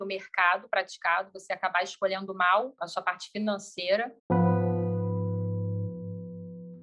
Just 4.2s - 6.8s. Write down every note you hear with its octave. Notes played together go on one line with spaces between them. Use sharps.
G#2 F3 B3 B4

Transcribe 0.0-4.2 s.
mercado praticado, você acabar escolhendo mal a sua parte financeira.